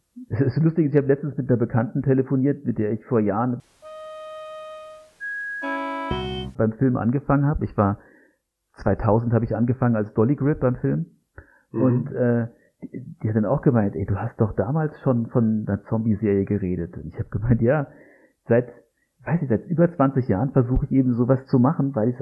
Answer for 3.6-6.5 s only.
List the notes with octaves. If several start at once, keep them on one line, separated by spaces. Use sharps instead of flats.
D#5
G#6
C#4 E4
C2 A#2 F#4 G7